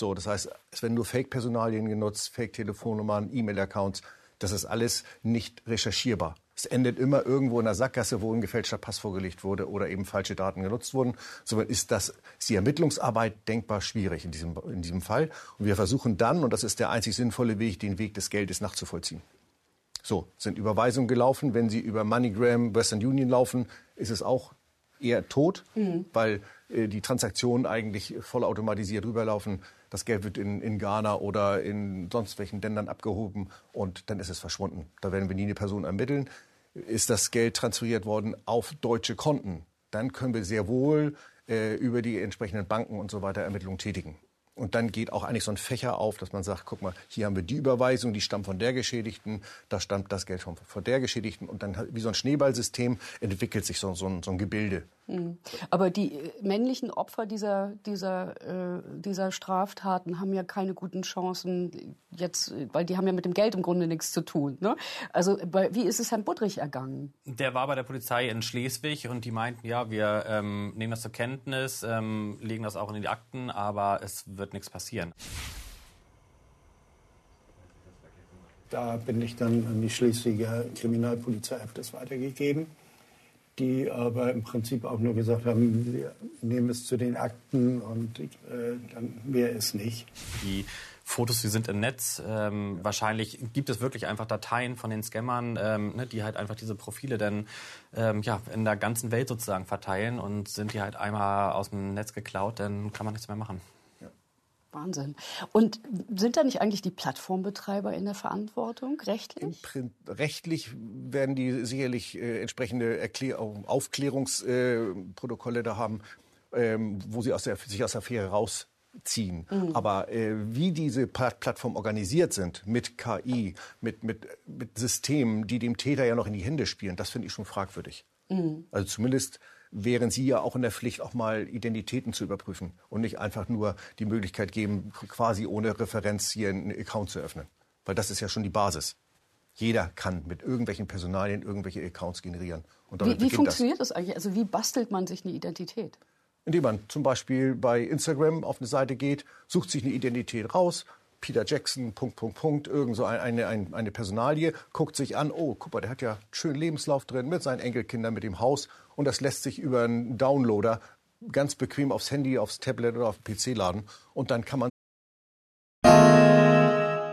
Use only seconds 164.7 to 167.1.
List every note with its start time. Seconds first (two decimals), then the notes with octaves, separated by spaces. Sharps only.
165.84 D#3 G#3 A3 B3 F4 D#5 E6